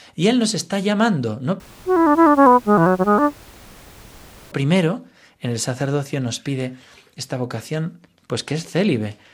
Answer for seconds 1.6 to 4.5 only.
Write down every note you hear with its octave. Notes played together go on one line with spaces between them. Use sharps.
F#4
E4
D4
E4
D4
C#4
B3
G#3
E3
F#3
F#3
G#3
D4